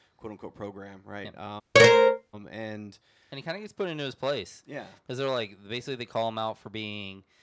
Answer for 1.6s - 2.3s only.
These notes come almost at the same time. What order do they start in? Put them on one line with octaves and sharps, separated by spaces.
C#5 A#4 C5